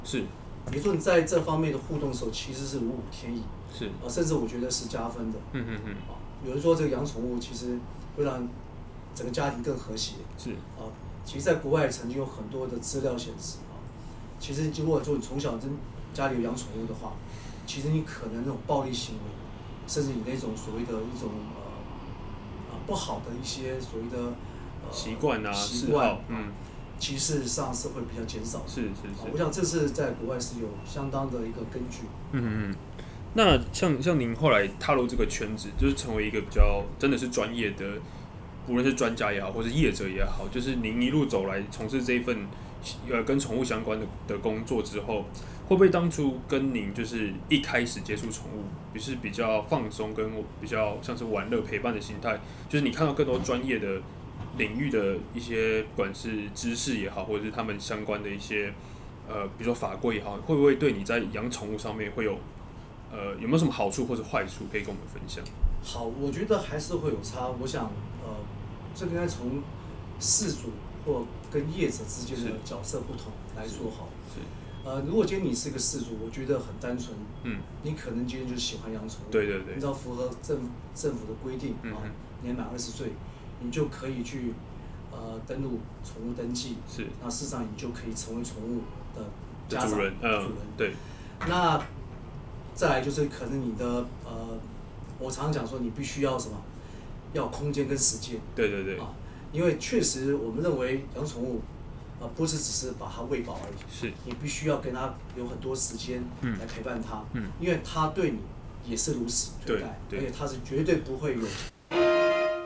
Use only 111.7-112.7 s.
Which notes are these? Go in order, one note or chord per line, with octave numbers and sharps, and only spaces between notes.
F4 D#5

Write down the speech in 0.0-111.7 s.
是，比如说你在这方面的互动的时候，其实是如虎添翼，是，啊，甚至我觉得是加分的。嗯嗯嗯，啊，有人说这个养宠物其实会让整个家庭更和谐。是，啊，其实在国外曾经有很多的资料显示啊，其实如果说你从小真家里有养宠物的话，其实你可能那种暴力行为，甚至你那种所谓的一种呃啊不好的一些所谓的呃习惯啊，习惯嗯，其实上是会比较减少的。是是是，啊我想这是在国外是有相当的一个根据。嗯嗯嗯。那像像您后来踏入这个圈子，就是成为一个比较真的是专业的，无论是专家也好，或是业者也好，就是您一路走来从事这一份呃跟宠物相关的的工作之后，会不会当初跟您就是一开始接触宠物，也是比较放松跟比较像是玩乐陪伴的心态，就是你看到更多专业的领域的一些不管是知识也好，或者是他们相关的一些呃，比如说法规也好，会不会对你在养宠物上面会有呃有没有什么好处或者坏处可以跟我们分享？好，我觉得还是会有差。我想，呃，这个应该从事主或跟业者之间的角色不同来说好。是，呃，如果今天你是个事主，我觉得很单纯，嗯，你可能今天就喜欢养宠物，对对对你只要符合政政府的规定啊嗯哼，年满二十岁，你就可以去呃登录宠物登记，是。那事实上你就可以成为宠物的的家长主人，嗯主人，对，那再来就是可能你的呃，我常常讲说你必须要什么，要空间跟时间。对对对，啊，因为确实我们认为养宠物啊、不是只是把它喂饱而已，是，你必须要跟它有很多时间嗯来陪伴它，嗯因为它对你也是如此对待，对对而且它是绝对不会有